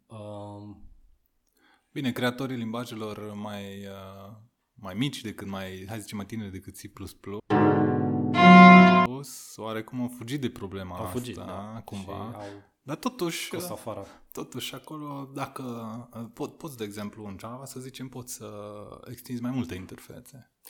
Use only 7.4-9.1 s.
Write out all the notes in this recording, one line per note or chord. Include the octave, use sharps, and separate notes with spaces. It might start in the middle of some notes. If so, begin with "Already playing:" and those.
G#2 B2 D3
F#3 F4
E4